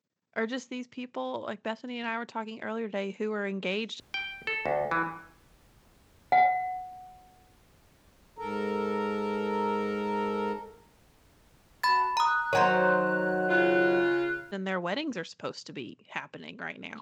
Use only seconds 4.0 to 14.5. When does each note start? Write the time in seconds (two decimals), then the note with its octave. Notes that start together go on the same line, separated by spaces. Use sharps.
4.14 G5
4.47 A4
4.66 D2
4.91 E3
6.32 F#5
8.38 G#2 A4 A#4 A#5
11.83 F#4 A5 B5 A6
12.17 A#5 D#6 F#6
12.53 D#3 F#3 C5 C#5 A#5
13.50 C#3 F4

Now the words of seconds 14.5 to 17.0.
and their weddings are supposed to be happening right now.